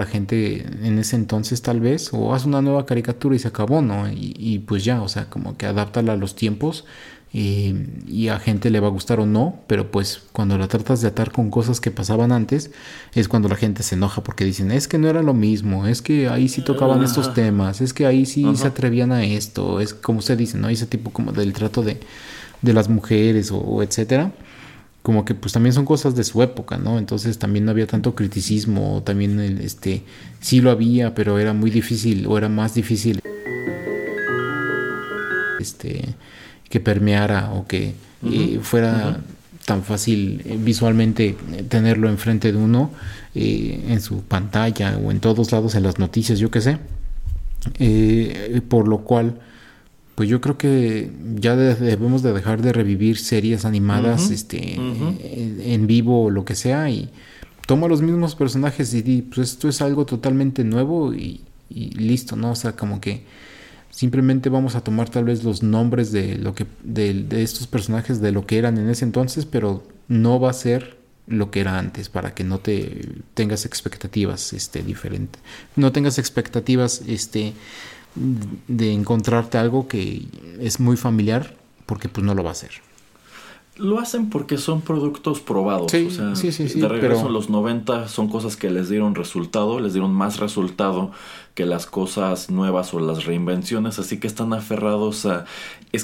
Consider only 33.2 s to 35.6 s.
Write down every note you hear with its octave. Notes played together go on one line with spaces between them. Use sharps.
G#3 A#6
B2 B6
F3
G#3
G#3 B6
G#6
B2 D#6
F6
D3
G#3
G#3 D#6
F6
G#3
F#6
F#3 G#6